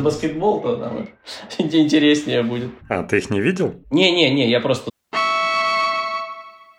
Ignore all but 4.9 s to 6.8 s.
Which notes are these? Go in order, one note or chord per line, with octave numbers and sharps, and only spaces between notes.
E5 C#6